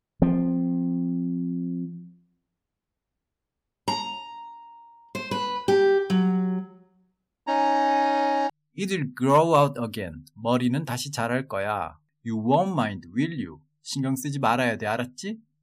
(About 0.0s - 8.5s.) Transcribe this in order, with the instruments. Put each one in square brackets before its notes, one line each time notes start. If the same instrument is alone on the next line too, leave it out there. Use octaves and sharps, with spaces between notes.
[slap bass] F3 C4
[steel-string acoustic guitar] A#5
C5
B4
G4
F#3
[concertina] C#4 D#4 A#5